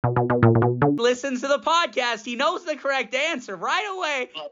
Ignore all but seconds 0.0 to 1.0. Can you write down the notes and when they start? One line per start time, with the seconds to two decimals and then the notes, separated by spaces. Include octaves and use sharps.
0.04 B2
0.16 B2
0.30 B2
0.43 A#2
0.55 A#2
0.62 B2
0.82 D3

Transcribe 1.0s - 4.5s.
listens to the podcast. He knows the correct answer right away. Well,